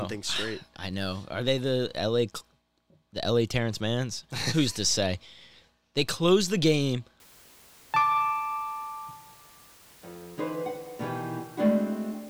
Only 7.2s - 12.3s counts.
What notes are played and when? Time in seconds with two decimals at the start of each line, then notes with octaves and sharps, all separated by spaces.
7.94 A5 D6
10.03 F2
10.37 D3 E3 D#4 B4 C5
10.66 F#5
10.99 B2 D#3 E3 G4
11.57 G#3 A3 C4 D4 E4 F#4